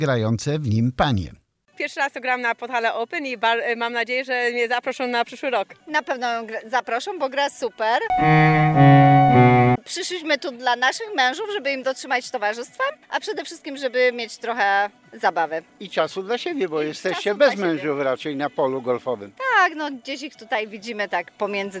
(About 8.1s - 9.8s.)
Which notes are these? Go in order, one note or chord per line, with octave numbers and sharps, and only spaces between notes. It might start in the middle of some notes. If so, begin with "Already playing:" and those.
Already playing: F#5
D#3
C#3 F#5
B2